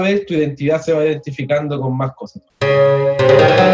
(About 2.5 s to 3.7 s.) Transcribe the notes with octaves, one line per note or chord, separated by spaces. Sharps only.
C#3
C3
C#3
D#3
E3
F#3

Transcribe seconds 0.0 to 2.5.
vez tu identidad se va identificando con más cosas,